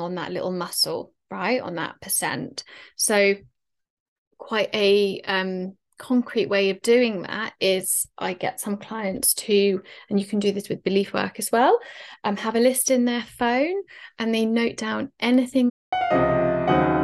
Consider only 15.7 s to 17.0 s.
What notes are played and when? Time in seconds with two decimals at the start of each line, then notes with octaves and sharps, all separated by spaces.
15.92 F#5
16.01 F5
16.10 C#2 C3 F3 D#5
16.68 D#2 C#3 F#3 C4 D#4 F#5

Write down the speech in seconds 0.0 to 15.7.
on that little muscle, right? On that percent. So, quite a um, concrete way of doing that is I get some clients to, and you can do this with belief work as well, um, have a list in their phone and they note down anything